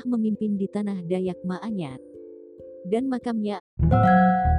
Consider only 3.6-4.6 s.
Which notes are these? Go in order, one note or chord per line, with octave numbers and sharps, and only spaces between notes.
D#1 E3
A2 F3 B3 C5 F#5 E6
F#3 F5 F#5 G#6
D#1